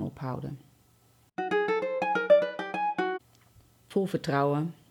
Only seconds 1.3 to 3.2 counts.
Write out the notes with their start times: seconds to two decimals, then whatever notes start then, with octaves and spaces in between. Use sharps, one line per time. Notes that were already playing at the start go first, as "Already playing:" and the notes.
1.38 F#4
1.51 G#4
1.68 A4
1.82 C5
2.02 G#5
2.15 A#4
2.30 D5
2.42 B4
2.59 G4
2.74 G#5
2.98 F#4